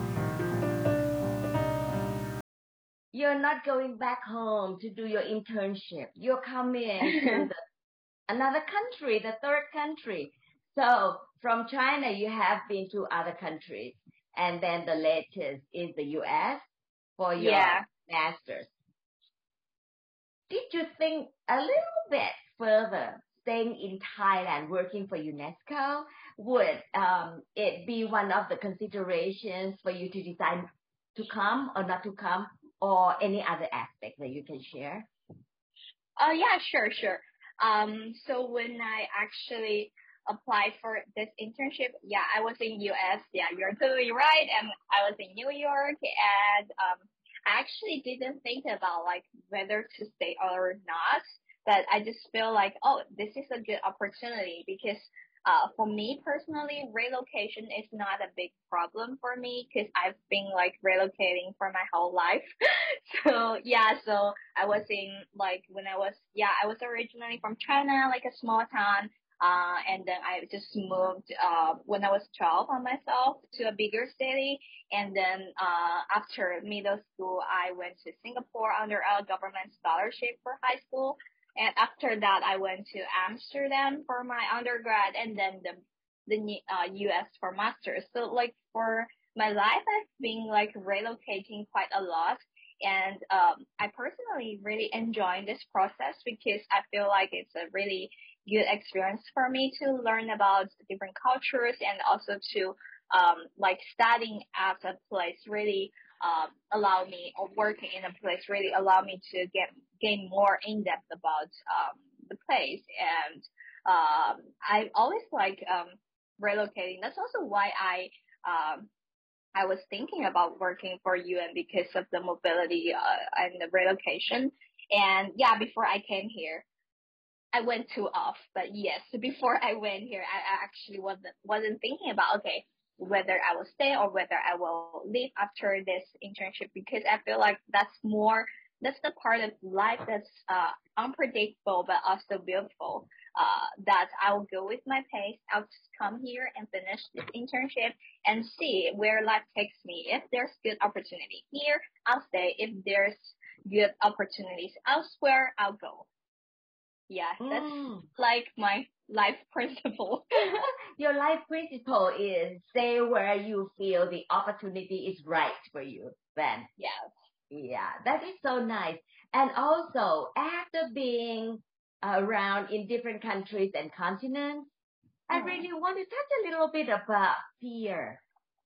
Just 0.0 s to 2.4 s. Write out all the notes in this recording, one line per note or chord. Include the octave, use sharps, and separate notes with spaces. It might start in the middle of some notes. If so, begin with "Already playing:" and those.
Already playing: C2 A#2 F3 G3
C2 D#3
F3
A#2 G3
D4
C2 D4
A#2 G3
D4
C2 D#4
A#2 G3